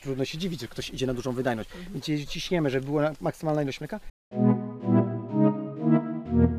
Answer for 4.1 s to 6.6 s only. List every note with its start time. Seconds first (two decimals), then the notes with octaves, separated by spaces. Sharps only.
4.33 B2 G#3 B3
4.82 A#2 G3 B3 E4
5.31 C#3 G#3 D#4
5.79 D#3 A#3 E4
6.28 E2 B2 A#3